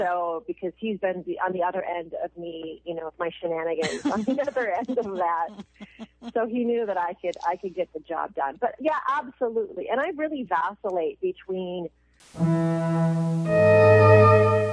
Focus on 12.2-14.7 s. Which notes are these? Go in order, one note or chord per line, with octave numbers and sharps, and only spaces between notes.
E3
G#2 A4 D#5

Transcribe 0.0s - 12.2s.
So because he's been on the other end of me, you know, with my shenanigans on the other end of that, so he knew that I could I could get the job done. But yeah, absolutely. And I really vacillate between